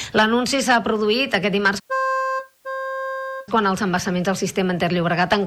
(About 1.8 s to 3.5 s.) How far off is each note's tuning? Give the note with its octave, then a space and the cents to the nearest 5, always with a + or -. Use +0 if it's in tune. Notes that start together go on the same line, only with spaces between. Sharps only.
C5 +15
C5 +25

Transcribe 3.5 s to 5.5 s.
quan els embassaments del sistema Ter Llobregat han